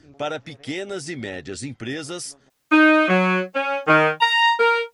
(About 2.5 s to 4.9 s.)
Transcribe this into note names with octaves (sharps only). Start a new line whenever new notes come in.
D#4
F#3
C#4
D#3
A#5
A#4